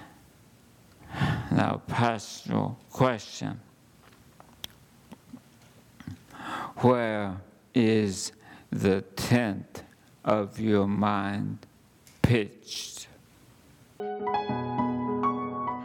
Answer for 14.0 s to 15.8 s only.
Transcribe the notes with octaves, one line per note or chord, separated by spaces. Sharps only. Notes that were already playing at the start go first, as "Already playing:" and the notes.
Already playing: G#3 F#5
G#3
B5
G#5
B2
B2 B5
G#3
C#6
B3
B3 B5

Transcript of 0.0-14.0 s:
Now, pastoral question. Where is the tent of your mind pitched?